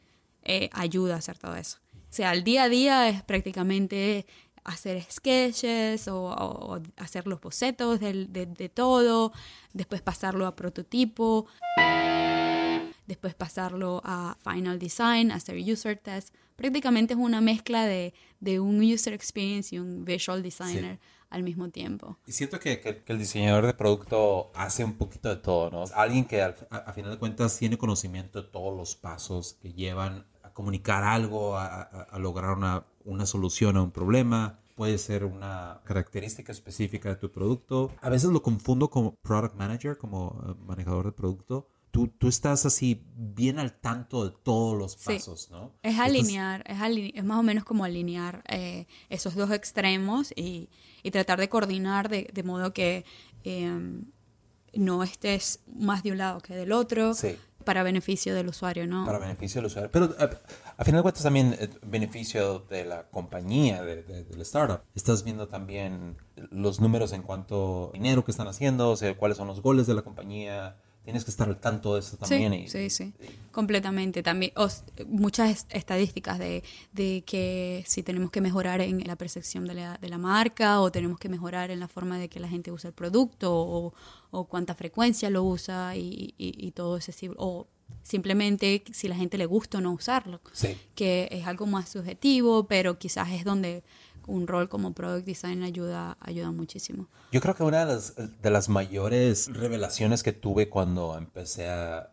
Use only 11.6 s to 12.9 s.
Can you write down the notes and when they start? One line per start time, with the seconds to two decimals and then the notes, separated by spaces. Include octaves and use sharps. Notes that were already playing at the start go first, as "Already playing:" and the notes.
11.63 F5
11.78 E4 G#4 B5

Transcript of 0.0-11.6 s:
eh, ayuda a hacer todo eso. O sea, el día a día es prácticamente hacer sketches o, o- o hacer los bocetos del- de, de todo, después pasarlo a prototipo,